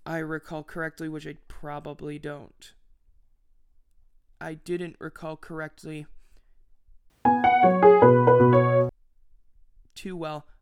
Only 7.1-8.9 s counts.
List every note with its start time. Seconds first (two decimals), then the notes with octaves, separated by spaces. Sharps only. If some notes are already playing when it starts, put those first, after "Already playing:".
7.25 B3 G#5
7.44 F#5
7.63 F#3 C#5
7.83 G#4
8.02 B2 B4
8.27 B4
8.40 B2
8.53 C#5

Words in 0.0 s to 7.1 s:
I recall correctly, which I probably don't, I didn't recall correctly